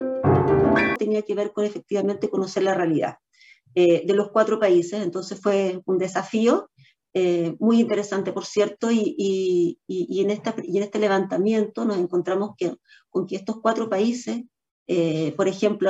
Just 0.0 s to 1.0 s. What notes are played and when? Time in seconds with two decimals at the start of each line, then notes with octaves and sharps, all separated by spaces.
0.01 C4
0.23 G1 C2 C#3 F#3 F#4 G#4
0.35 A4
0.48 D#2 C3 G4
0.63 A3 B3 C#4 D4 E4
0.75 C#6 G#6 A6 B6 D7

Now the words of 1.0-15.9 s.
tenía que ver con efectivamente conocer la realidad de los cuatro países. Entonces, fue un desafío muy interesante, por cierto, y, y, y, en esta, y en este levantamiento nos encontramos que, con que estos cuatro países eh, por ejemplo,